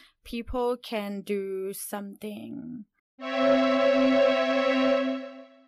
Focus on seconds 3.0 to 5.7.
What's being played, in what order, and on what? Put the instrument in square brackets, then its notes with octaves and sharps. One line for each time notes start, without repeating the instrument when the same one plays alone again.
[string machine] C4 C#5 E5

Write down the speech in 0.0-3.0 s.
people can do something